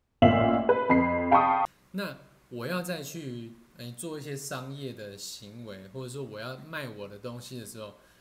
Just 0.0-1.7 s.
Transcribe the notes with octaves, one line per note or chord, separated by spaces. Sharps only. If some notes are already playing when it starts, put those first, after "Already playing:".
A1 A#2 E5 F5 F#7
B4
F2 B5 C7
F5 G5 A5 B5 C#6 D#6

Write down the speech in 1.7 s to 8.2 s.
那我要再去哎做一些商业的行为，或者说我要卖我的东西的时候。